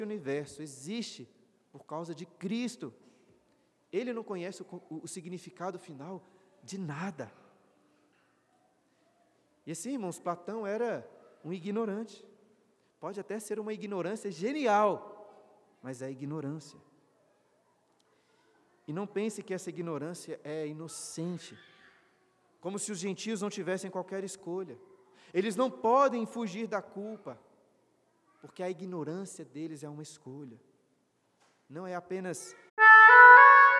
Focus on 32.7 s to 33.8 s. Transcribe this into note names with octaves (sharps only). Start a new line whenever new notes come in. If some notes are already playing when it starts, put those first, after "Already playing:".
A4
B4
C#5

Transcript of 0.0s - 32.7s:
universo existe por causa de Cristo, ele não conhece o, o significado final de nada. E assim, irmãos, Platão era um ignorante. Pode até ser uma ignorância genial, mas é ignorância. E não pense que essa ignorância é inocente como se os gentios não tivessem qualquer escolha. Eles não podem fugir da culpa, porque a ignorância deles é uma escolha. Não é apenas